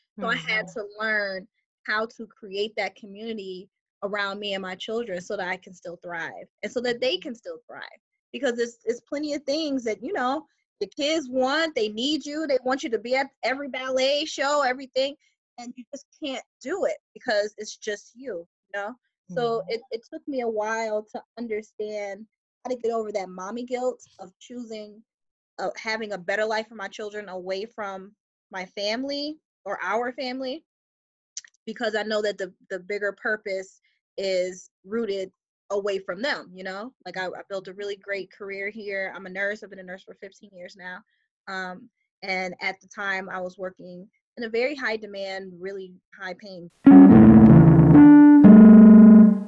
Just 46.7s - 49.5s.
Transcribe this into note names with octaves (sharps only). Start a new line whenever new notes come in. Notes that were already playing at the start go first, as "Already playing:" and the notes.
G3 C#4
E1 C#2 A2 A#3
D#2 C#3 E3
D4
G3 A3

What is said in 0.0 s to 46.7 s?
So mm-hmm. I had mm-hmm. to learn how to create that community around me and my children so that I can still thrive and so that they can still thrive. Because it's it's plenty of things that, you know, the kids want, they need you, they want you to be at every ballet show, everything, and you just can't do it because it's just you, you know? Mm-hmm. So it, it took me a while to understand how to get over that mommy guilt of choosing uh, having a better life for my children away from my family or our family because I know that the the bigger purpose is rooted away from them, you know? Like I, I, built a really great career here. I'm a nurse. I've been a nurse for 15 years now. Um, and at the time I was working in a very high demand, really high paying